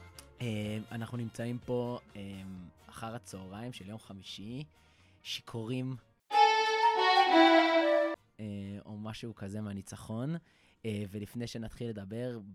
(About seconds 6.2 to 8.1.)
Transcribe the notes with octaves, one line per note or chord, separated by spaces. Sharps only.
A4 G#5
A5
A#5
F#4 A5
G5
E4 F#5
G5
F#5
F5
E5
D5